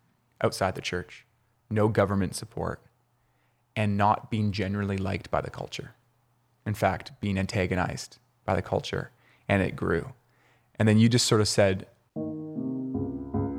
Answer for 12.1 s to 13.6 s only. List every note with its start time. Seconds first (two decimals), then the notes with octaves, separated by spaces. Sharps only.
12.16 D#3
12.56 C3
12.94 C#2
13.34 C#2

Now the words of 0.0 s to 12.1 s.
outside the church, no government support, and not being generally liked by the culture. In fact, being antagonized by the culture, and it grew. And then you just sort of said,